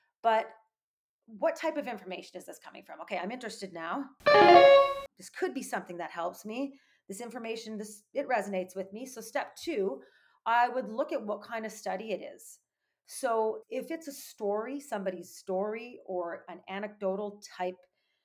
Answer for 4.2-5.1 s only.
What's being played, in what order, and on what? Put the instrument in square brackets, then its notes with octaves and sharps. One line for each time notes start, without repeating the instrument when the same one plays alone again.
[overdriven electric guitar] D5
G#4
F4
F5
C#5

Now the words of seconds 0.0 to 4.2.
But what type of information is this coming from? Okay, I'm interested now.